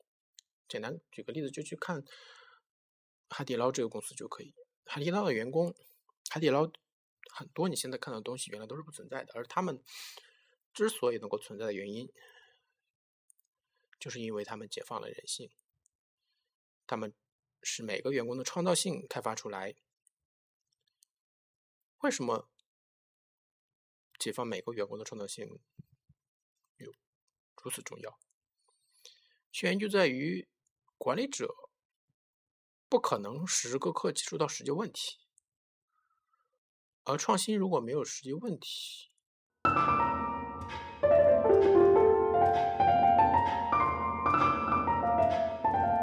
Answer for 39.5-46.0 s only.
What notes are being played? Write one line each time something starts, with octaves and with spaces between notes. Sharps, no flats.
E6
D6
D6
A#5
D5
E5
D5
C5
A4
G4
G4
F4
G4
A4
F5
G5
G5
F5
G5
A5
A#5
D6
C6
D6
E6
D6
E6
D6
A#5
F5
E5
A5
G5
F5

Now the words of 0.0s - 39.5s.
简单举个例子，就去看海底捞这个公司就可以。海底捞的员工，海底捞很多你现在看到的东西原来都是不存在的，而他们之所以能够存在的原因。就是因为他们解放了人性，他们是每个员工的创造性开发出来。为什么解放每个员工的创造性有如此重要？原因就在于管理者不可能时时刻刻接触到实际问题，而创新如果没有实际问题